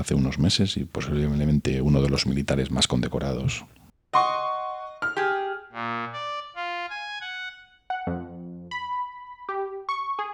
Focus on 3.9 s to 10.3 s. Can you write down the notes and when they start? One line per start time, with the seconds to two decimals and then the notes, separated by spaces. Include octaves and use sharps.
4.13 D#5 F#5 C6 C#6
5.02 F6
5.17 G4 G#4
5.73 A#2
6.13 D5
6.56 F4
6.90 G#5
7.21 F#5
7.90 F#5
8.07 F2
8.71 B5
9.49 G4
9.89 C#6
10.19 G#4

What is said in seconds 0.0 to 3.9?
hace unos meses y posiblemente uno de los militares más condecorados